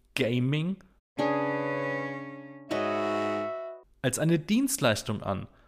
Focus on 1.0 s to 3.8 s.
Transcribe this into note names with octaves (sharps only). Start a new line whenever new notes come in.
C#3 C#4 D4 G#4 B4
G#2 F#4 B4 C#5 D#5 E5